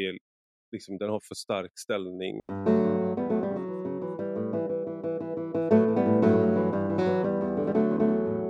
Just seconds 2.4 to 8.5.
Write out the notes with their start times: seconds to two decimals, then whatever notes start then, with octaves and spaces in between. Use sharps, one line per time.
2.49 G2
2.66 D3 F#3 A3
2.84 G2
3.01 G2
3.17 E2 G3 B3
3.30 E2 F#3 A3
3.43 G3
3.51 C#3
3.56 F#3
3.68 E3
3.85 C#3
4.02 E3
4.19 E3 G3
4.36 A2
4.53 E3
4.69 E3
4.87 E3
5.03 E3
5.20 E3
5.37 E3
5.54 E3
5.71 A2 F#3 A3
5.88 E3
5.96 G3 B3
6.06 A2
6.22 G2 F#3 A3
6.40 G2
6.56 E3
6.73 G2 G3
6.89 E3
6.98 F#3
7.06 E3
7.23 E2 G3
7.41 E2
7.57 D3
7.67 G3
7.74 D3 F#3 A3
7.91 E2
8.00 F#3 A3
8.08 E2
8.26 A2